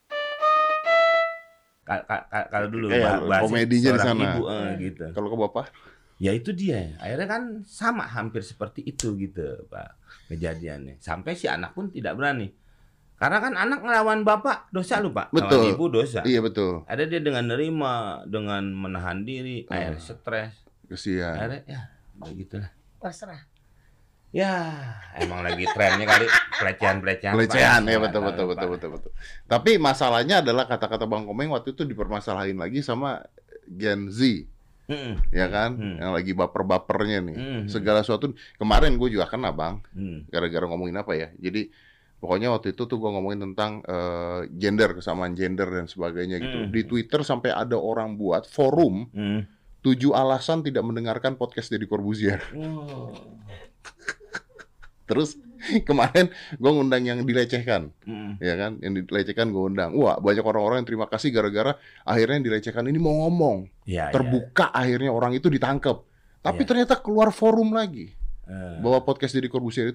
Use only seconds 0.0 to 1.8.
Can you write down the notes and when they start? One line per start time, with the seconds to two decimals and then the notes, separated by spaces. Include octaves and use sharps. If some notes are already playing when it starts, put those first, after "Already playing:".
0.11 D5
0.40 D#5
0.85 E5